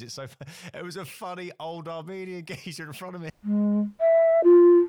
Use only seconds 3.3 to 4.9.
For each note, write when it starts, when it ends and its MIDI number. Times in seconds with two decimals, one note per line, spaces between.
3.44 3.80 56
4.00 4.40 76
4.44 4.79 65